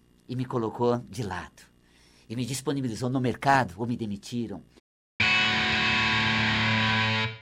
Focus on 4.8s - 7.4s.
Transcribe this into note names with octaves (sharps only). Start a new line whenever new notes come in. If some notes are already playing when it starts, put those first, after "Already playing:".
A2 F#4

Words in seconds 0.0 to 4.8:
e me colocou de lado e me disponibilizou no mercado, ou me demitiram,